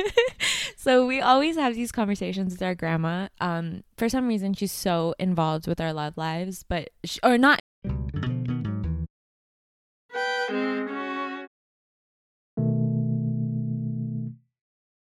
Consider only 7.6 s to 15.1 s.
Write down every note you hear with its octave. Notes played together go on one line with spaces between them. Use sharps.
C#2 B2 G3
F#2 D3
B2 D3 F3
B2 D#3 B3
G#2 F#3
D#2 E3
B4 G5
G#3 C4
C#4 F#4
B2 D#3 A3